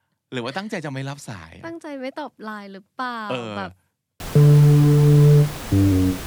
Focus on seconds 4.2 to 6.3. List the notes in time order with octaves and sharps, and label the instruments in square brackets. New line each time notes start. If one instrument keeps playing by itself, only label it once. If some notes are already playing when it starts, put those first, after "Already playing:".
[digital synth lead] D3
G2
F#2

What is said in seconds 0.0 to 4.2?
หรือว่าตั้งใจจะไม่รับสายอะตั้งใจไม่ตอบไลน์หรือเปล่าเออแบบ